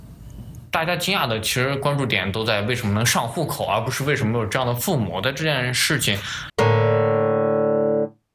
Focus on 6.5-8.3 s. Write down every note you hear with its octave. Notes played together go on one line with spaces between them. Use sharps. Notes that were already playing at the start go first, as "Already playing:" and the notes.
A2 D3 A#3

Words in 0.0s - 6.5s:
大家惊讶的其实关注点都在为什么能上户口，而不是为什么有这样的父母。在这件事情，